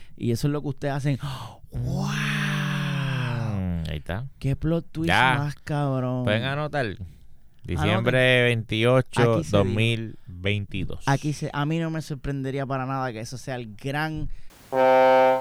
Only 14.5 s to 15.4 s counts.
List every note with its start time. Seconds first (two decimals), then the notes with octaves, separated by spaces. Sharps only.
14.73 C3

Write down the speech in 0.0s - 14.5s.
Y, y eso es lo que ustedes hacen. ¡Wow! Mm, ahí está. ¡Qué plot twist Ya. más cabrón! Pueden anotar. Diciembre 28, Aquí se 2022. Aquí se, a mí no me sorprendería para nada que eso sea el gran